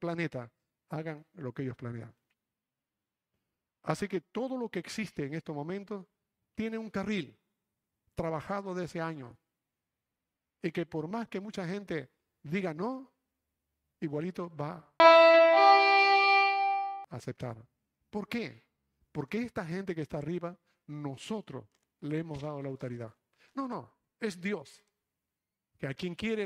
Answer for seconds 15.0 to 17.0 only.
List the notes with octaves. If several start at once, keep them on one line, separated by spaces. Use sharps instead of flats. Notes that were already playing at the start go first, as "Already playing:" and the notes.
Already playing: E4
G4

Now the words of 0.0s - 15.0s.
planeta hagan lo que ellos planean. Así que todo lo que existe en estos momentos tiene un carril trabajado desde años y que por más que mucha gente diga no, igualito va